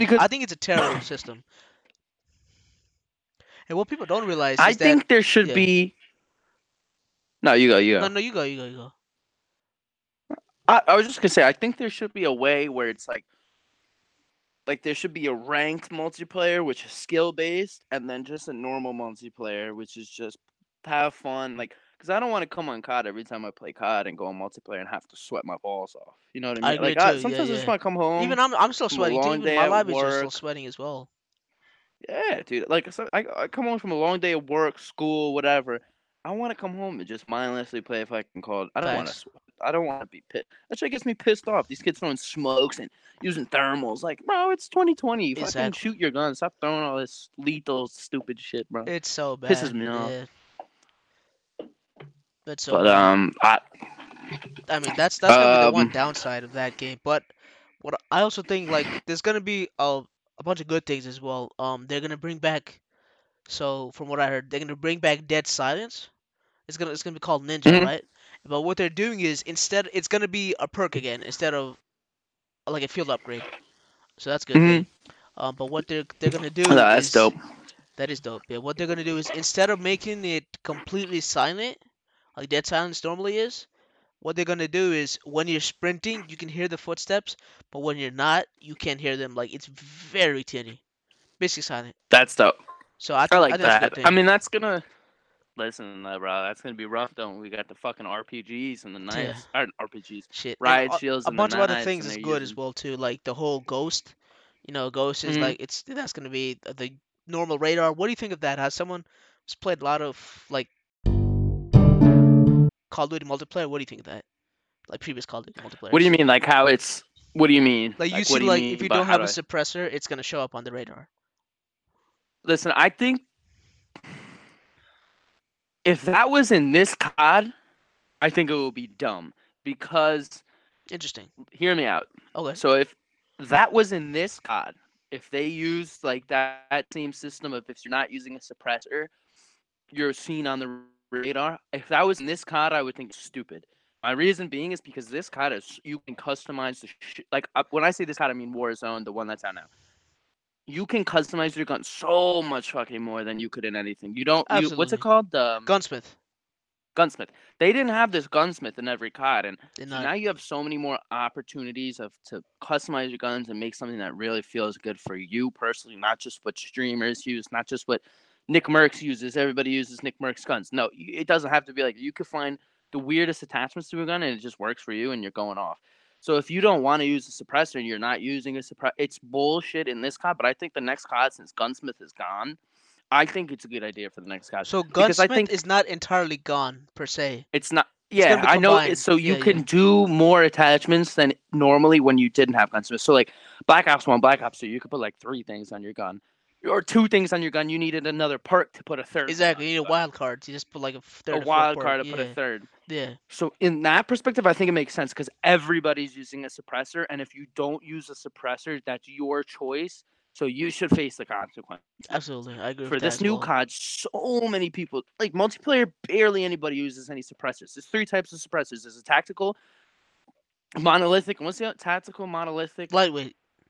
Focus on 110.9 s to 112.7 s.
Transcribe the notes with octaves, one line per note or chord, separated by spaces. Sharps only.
G1
D#1 B2 D3 G3
C#3 F#3 A3 D4
D3